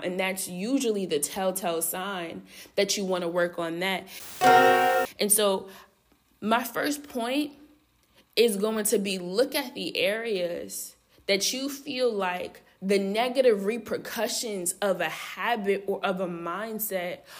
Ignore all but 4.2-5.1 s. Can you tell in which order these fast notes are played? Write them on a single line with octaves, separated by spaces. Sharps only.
F#4 C4 A#4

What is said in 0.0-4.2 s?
And that's usually the telltale sign that you want to work on that.